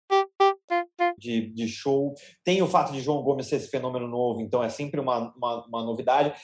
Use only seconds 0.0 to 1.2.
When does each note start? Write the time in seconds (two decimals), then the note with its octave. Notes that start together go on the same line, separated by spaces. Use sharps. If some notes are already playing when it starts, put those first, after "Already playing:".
0.11 G4
0.40 G4
0.71 F4
1.00 F4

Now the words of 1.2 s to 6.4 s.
de, de, show, tem o fato de João Gomes ser esse fenômeno novo, então é sempre uma, uma, uma, novidade.